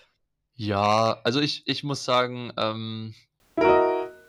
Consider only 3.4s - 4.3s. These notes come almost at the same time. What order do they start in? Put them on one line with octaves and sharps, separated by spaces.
E4 A#4 F#4 D#5